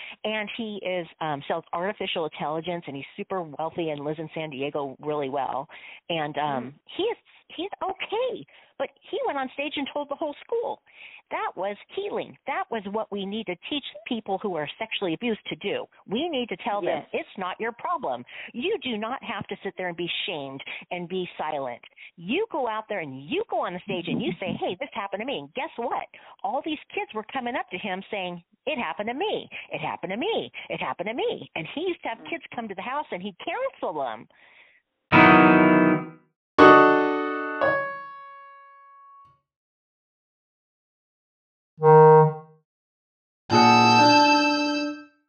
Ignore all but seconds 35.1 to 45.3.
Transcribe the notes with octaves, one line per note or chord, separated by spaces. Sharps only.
D#3 E3 F#3 B3 D#4 E4
D4 F#4 A4 D#5 C#6
C#5
D#3
A#2 G#4 F#5 A5 E6 G6
D4